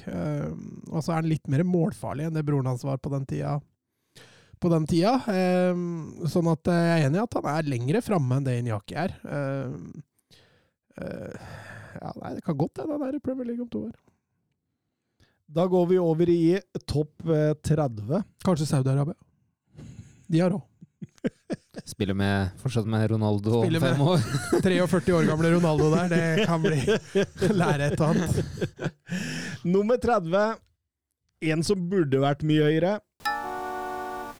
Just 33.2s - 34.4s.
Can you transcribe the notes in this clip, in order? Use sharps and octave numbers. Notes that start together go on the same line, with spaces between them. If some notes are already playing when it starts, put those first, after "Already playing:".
A#3 D4 G#5 E6 A6
F#4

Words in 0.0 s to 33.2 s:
Uh, og så er han litt mer målfarlig enn det broren hans var på den tida. På den tida. Uh, sånn at uh, jeg er enig i at han er lengre framme enn det Inyaki er. Uh, uh, ja, nei, det kan godt hende han er i Premier League om to år. Da går vi over i topp eh, 30. Kanskje Saudi-Arabia. De har råd. Spiller med, fortsatt med Ronaldo om Spiller fem med- år. 43 år gamle Ronaldo der, det kan bli lære et og annet. Nummer 30. En som burde vært mye høyere.